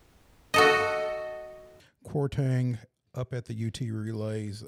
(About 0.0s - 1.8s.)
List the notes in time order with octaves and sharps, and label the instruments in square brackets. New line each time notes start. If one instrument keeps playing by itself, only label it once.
[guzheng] F#4 A4 D#5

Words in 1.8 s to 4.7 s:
Kwarteng up at the UT relays.